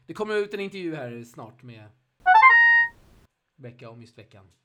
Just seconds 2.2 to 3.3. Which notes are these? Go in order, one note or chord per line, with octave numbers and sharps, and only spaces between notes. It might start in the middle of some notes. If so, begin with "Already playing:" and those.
F#5
A5
C6
A#5